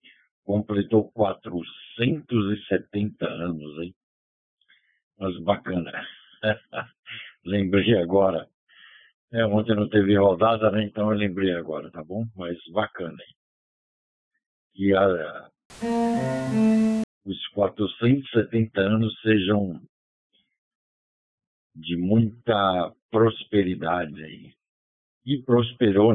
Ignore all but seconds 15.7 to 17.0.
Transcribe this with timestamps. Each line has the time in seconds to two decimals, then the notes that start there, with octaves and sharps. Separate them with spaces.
15.82 A#3
16.17 C3
16.50 A3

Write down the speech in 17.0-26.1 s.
os 470 anos sejam de muita prosperidade aí e prosperou,